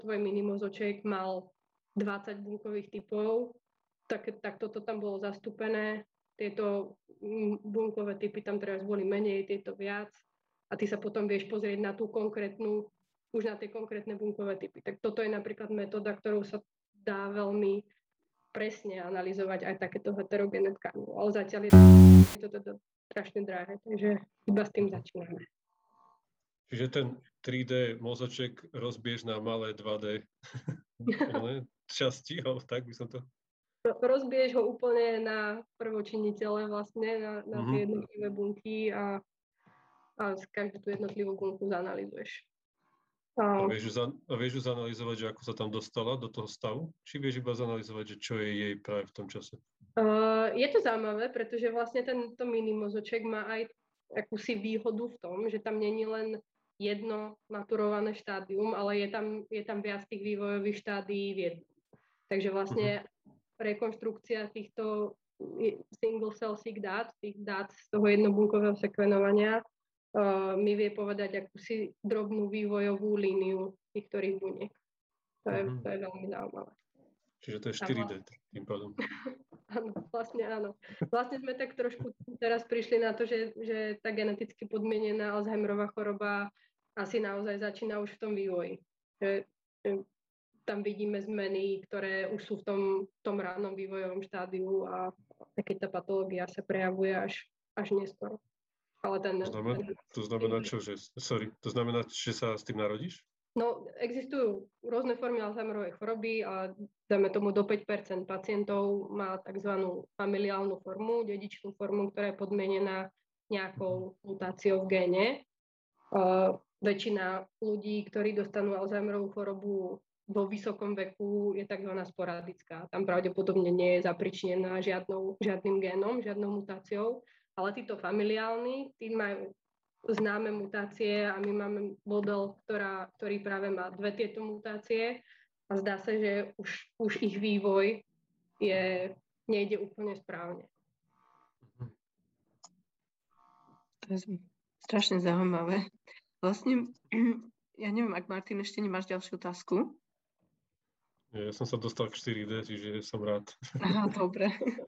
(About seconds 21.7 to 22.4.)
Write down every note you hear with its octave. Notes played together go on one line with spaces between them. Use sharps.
F#2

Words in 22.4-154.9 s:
je to teda strašne drahé, takže iba s tým začíname. Čiže ten 3D mozoček rozbiež na malé 2D časti, tak by som to... Rozbiež ho úplne na prvočiniteľe vlastne, na, na tie mhm. jednotlivé bunky a, a každú tú jednotlivú bunku zanalizuješ. A vieš, a vieš ju zanalizovať, že ako sa tam dostala do toho stavu? Či vieš iba zanalizovať, že čo je jej práve v tom čase? Uh, je to zaujímavé, pretože vlastne tento minimozoček má aj akúsi výhodu v tom, že tam není len jedno maturované štádium, ale je tam, je tam viac tých vývojových štádií v jednom. Takže vlastne uh-huh. rekonštrukcia týchto single cell seq dát, tých dát z toho jednobunkového sekvenovania mi vie povedať akúsi drobnú vývojovú líniu tých ktorých buniek. To je, mm-hmm. to je veľmi zaujímavé. Čiže to je 4D tým pádom. áno, vlastne áno. Vlastne sme tak trošku teraz prišli na to, že, že tá geneticky podmienená Alzheimerová choroba asi naozaj začína už v tom vývoji. Že, že tam vidíme zmeny, ktoré už sú v tom, tom ránom vývojovom štádiu a keď tá patológia sa prejavuje až, až neskoro. Ale ten, to, znamená, ten, to znamená čo, že, sorry, to znamená, že sa s tým narodíš? No, existujú rôzne formy Alzheimerovej choroby a dáme tomu do 5% pacientov má tzv. familiálnu formu, dedičnú formu, ktorá je podmienená nejakou mutáciou v géne. Uh, väčšina ľudí, ktorí dostanú Alzheimerovú chorobu vo vysokom veku, je tzv. sporadická. Tam pravdepodobne nie je zapričnená žiadnou, žiadnym génom, žiadnou mutáciou ale títo familiálni, tí majú známe mutácie a my máme model, ktorá, ktorý práve má dve tieto mutácie a zdá sa, že už, už ich vývoj je, nejde úplne správne. To je strašne zaujímavé. Vlastne, ja neviem, ak Martin ešte nemáš ďalšiu otázku. Ja som sa dostal k 4D, čiže som rád. Aha, dobre.